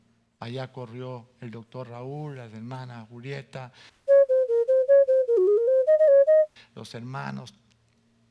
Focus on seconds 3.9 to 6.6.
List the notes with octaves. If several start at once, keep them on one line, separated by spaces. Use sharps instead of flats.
C#5
C5
A#4
C5
C#5
C5
A#4
F#4
G#4
A#4
C5
D#5
D#5
C#5
D#5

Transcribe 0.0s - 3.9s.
Allá corrió el doctor Raúl, las hermanas Julieta,